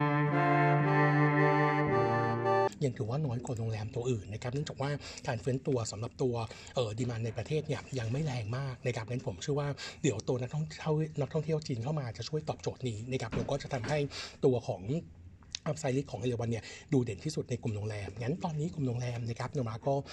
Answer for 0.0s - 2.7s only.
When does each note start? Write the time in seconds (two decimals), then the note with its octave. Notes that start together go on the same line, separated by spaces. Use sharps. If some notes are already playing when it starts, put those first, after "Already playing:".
Already playing: D3
0.31 D3 F4 C5 F5
0.84 D3 G4 D5 A5
1.37 G4 D5 A5
1.90 A#2 G4 D5 A5
2.44 G4 D5 A5